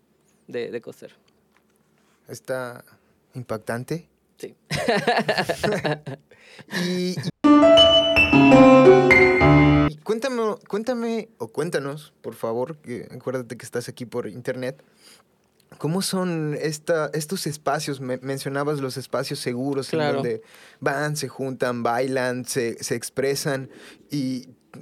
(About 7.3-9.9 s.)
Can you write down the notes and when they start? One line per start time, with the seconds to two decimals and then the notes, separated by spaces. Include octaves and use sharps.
7.44 D4
7.62 E5
7.77 F#7
8.16 E7
8.33 C#3
8.51 C4
8.85 F#4
9.11 C7
9.41 D2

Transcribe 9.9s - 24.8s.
y, cuéntame, cuéntame, o cuéntanos, por favor, que acuérdate que estás aquí por internet. ¿Cómo son esta, estos espacios? Me, mencionabas los espacios seguros claro. en donde van, se juntan, bailan, se, se expresan y,